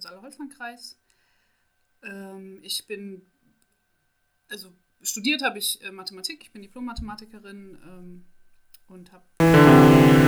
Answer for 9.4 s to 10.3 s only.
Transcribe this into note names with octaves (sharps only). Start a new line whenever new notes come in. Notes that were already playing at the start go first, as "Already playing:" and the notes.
Already playing: E3
D3
C3